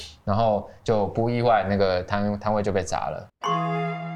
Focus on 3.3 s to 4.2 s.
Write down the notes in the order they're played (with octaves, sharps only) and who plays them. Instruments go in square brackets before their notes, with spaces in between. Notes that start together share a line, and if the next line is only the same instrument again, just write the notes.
[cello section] E3 [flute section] G#4 [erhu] F5 [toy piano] C6 C#6